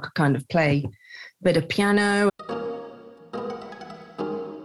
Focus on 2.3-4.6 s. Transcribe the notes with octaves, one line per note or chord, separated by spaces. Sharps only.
D#5
A#2 A#3 C#4 C#5
A#2 G#3 B3 D#5
F#5
E5
G#5
F#5
E5
F#2 D#3 G#3 C#4